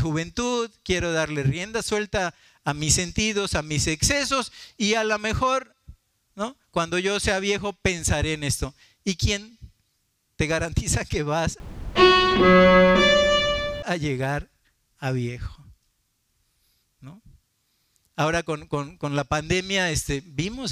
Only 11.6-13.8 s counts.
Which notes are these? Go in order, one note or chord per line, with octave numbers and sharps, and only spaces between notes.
F#4
F#3
D5